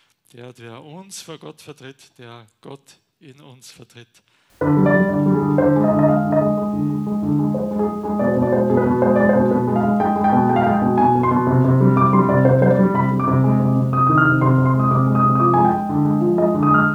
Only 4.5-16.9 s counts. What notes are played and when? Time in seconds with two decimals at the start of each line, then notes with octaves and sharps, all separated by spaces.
4.61 D3 B4
4.77 G3
4.86 D5
4.94 G3
5.09 D3 D5
5.26 G3
5.34 G#4
5.42 D3
5.58 D3 C5
5.76 G#3
5.84 D#5
5.91 D3
5.99 D#5
6.08 G#3 F5
6.24 D3
6.32 D#5
6.41 G#3
6.57 G#3
6.73 D3
6.89 G#3
7.07 G#3
7.23 D3
7.39 G#3
7.54 G#3 C5
7.71 G#3
7.79 G#4
7.87 G#3
8.03 G#3 G#4
8.19 B2 D5
8.28 C5
8.37 B2
8.42 D5
8.52 G#3 C5
8.70 B2 G#4
8.77 B4
8.86 B2
9.02 G#3 C5
9.16 G#3 D5
9.29 C5
9.35 B2
9.51 B2 B4
9.67 G#3
9.76 F5
9.83 G#3
10.00 G#3 G5
10.16 G#3
10.24 G5
10.32 B2
10.49 G#3 G5
10.56 F5
10.63 G5
10.66 G#3
10.73 G5
10.82 B2
10.98 B2 G#5
11.15 B2
11.23 C6
11.31 B2
11.47 C3
11.64 C3
11.80 G3
11.96 C3 D6
12.13 G3 C6
12.29 C3 D5
12.45 C3 C5
12.61 G3 C5
12.70 D5
12.79 G3
12.94 C3 B5
13.11 G3
13.20 D6
13.27 C3
13.44 G#3
13.60 C3
13.76 C3
13.92 C3 D#6
14.07 D#3 D#6
14.18 F6
14.26 C3
14.41 C3 C6
14.58 C3
14.65 C6
14.74 G#3
14.80 D#6
14.91 C3 D6
15.07 G#3
15.15 D#6
15.24 C3
15.35 D#6
15.40 F3 D6
15.54 G#3 G#5
15.65 G5
15.72 G#3
15.89 D3
16.05 G#3
16.21 F3
16.38 G#3 D#5
16.54 D3
16.63 D#6
16.71 G#3 F6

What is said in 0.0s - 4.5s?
der, der uns vor Gott vertritt, der Gott in uns vertritt,